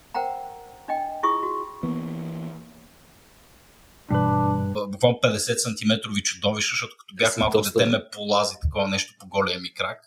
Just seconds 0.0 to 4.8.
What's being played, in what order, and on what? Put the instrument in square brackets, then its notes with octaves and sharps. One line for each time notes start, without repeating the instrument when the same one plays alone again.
[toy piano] A#4 C5 F#5 G5 A#5
D4 D#5 G5
E4 F4 G#4 C#6 D#6
F#4
[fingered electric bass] E3 A#3 [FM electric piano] B3
[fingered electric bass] G#1 B2 E3 [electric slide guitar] G2 B4 [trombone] D4